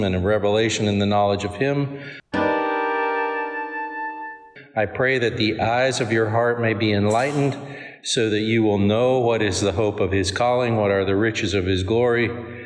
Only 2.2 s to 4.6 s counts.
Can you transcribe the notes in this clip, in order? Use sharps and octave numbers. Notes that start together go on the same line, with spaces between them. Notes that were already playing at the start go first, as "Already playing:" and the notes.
D4 D#4 G4 A#4 B4 D5 A5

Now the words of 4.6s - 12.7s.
I pray that the eyes of your heart may be enlightened so that you will know what is the hope of his calling, what are the riches of his glory,